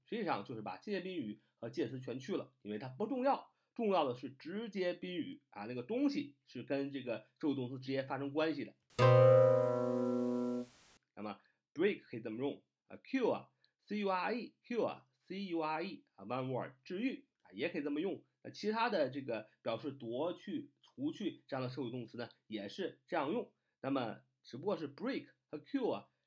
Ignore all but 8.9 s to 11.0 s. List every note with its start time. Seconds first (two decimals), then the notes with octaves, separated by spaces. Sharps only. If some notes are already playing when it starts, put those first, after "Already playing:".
8.99 B2 C4